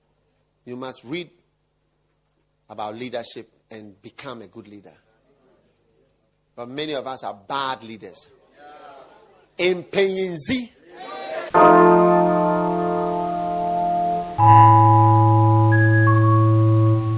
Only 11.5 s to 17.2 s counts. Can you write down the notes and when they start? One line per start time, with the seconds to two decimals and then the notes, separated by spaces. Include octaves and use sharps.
11.54 F3 A3 D#4
14.38 A2 G#5 B5
15.72 G#6
16.07 C#6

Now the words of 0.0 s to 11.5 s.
you must read about leadership and become a good leader. But many of us are bad leaders. In Penyinzi.